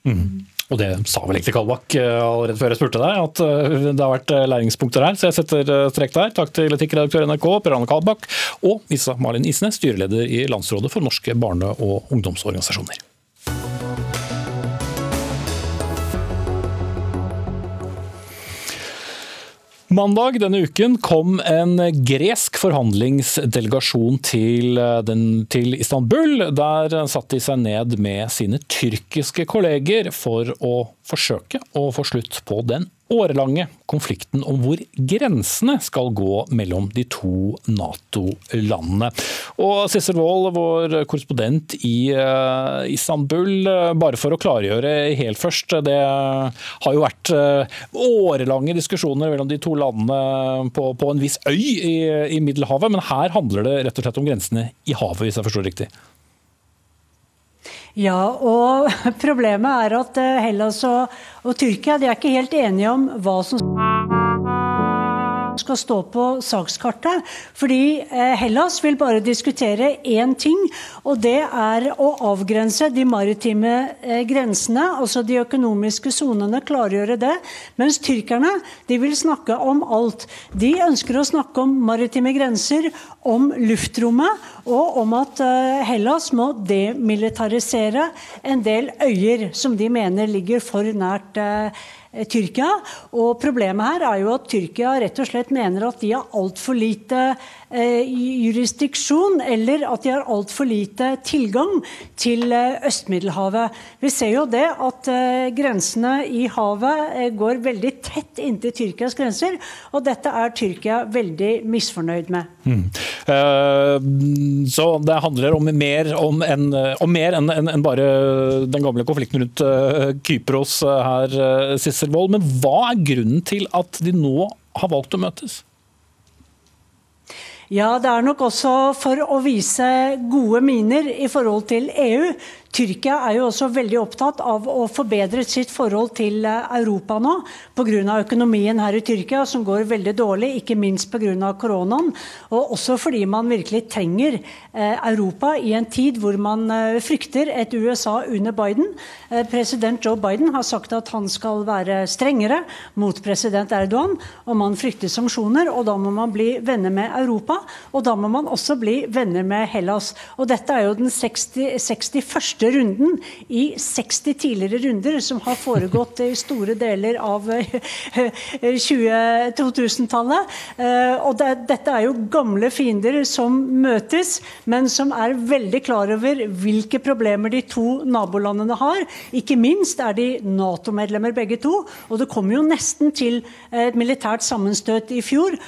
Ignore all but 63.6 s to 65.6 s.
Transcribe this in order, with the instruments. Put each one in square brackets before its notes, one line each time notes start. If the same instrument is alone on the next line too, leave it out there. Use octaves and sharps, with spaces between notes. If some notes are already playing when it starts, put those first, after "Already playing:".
Already playing: [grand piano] F#2 D3 F#3
[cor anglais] A3
[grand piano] F#2 D3 F#3 [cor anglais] A#3
[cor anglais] B3
[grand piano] F3 A3 D4